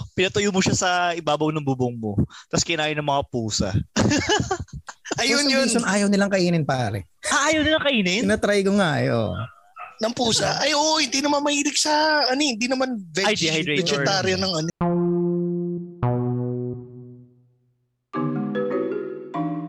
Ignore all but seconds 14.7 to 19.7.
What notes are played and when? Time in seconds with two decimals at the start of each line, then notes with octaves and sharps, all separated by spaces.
14.81 F3
16.03 B2
18.13 D3 D#3 B3 D#4 G4 D6
18.36 G#3
18.55 G4 B4
18.70 C4 E4 F#4 G4 C#5
18.92 G#4
19.34 E3 D4 D#4 F5 B5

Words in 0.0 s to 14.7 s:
pinatuyo mo siya sa ibabaw ng bubong mo. Tapos kinain ng mga pusa. ayun some yun, reason, ayaw nilang kainin, pare. Ah, ayaw nila kainin? Tinatry ko nga, eh, oh. ng pusa. Ay, oo, hindi naman mahilig sa, ano, eh, hindi naman veg, Ay, vegetarian ng ano.